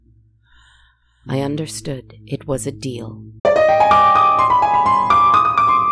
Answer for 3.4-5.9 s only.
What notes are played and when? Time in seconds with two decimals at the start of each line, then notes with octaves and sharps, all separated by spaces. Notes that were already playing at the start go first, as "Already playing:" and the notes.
3.45 D5
3.56 D#5
3.68 G5
3.80 G#5
3.91 D6
4.15 D#6
4.39 C6
4.50 B5
4.62 G#5
4.74 B5
4.86 C6
5.10 D6
5.34 D#6
5.45 D#6
5.58 D6
5.68 C6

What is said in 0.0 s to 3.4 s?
I understood it was a deal